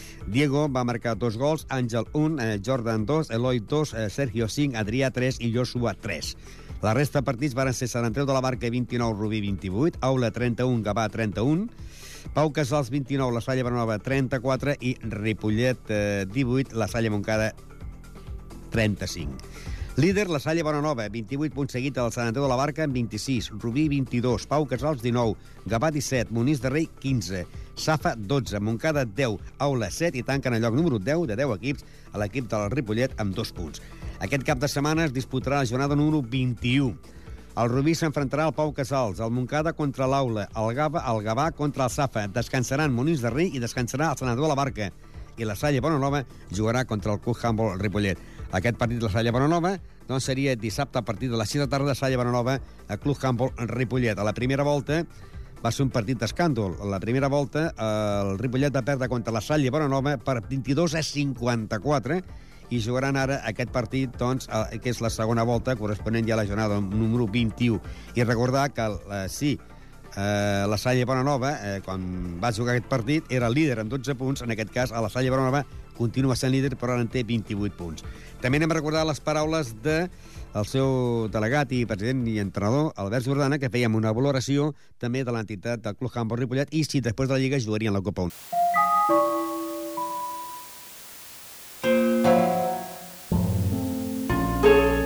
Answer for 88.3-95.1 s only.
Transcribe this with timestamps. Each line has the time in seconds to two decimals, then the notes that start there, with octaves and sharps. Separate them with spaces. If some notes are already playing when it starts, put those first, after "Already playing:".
88.53 F5
88.74 G#5 D#6 B6
89.09 E4 D5 C#6
89.97 B5
91.84 A#2 C5
92.24 F3 F#3 E4
93.32 F#2 A2 F3
93.72 A3 C4
94.29 A#1 C#3 C#4 F4
94.63 G#4 A4 C#5